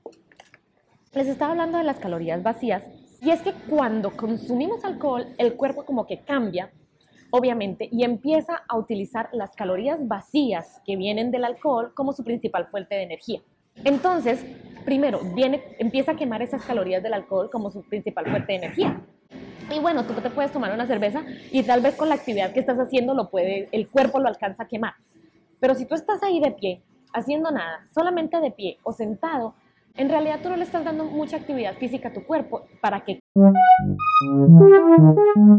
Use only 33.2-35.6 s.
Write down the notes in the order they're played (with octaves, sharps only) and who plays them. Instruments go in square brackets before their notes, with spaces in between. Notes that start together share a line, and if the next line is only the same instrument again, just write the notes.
[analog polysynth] G3
F#5
G1
D#6
C#3
E3
G4
E4
D#3
G#4
G#3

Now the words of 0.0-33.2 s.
Les estaba hablando de las calorías vacías. Y es que cuando consumimos alcohol, el cuerpo como que cambia, obviamente, y empieza a utilizar las calorías vacías que vienen del alcohol como su principal fuente de energía. Entonces, primero, viene, empieza a quemar esas calorías del alcohol como su principal fuente de energía. Y bueno, tú te puedes tomar una cerveza y tal vez con la actividad que estás haciendo lo puede, el cuerpo lo alcanza a quemar. Pero si tú estás ahí de pie, haciendo nada, solamente de pie o sentado, en realidad tú no le estás dando mucha actividad física a tu cuerpo para que